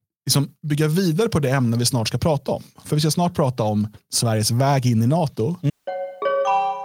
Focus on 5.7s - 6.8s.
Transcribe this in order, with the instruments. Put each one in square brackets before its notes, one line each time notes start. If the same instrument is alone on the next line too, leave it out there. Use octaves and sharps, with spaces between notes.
[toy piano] C#5 F#5
G#4 C#5
[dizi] G5 [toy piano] B5 D6